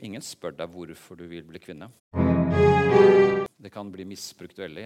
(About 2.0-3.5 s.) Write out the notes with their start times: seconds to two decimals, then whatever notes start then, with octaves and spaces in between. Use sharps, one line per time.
2.14 F2 C3 E3 G#3
2.52 F2 C#3 F#3 G#4
2.89 B2 G3 G4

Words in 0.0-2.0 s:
Ingen spør deg hvorfor du vil bli kvinne.